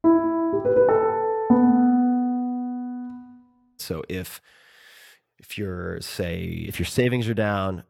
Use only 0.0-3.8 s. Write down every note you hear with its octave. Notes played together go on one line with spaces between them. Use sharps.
E4
G4
B4
B4
A4
B3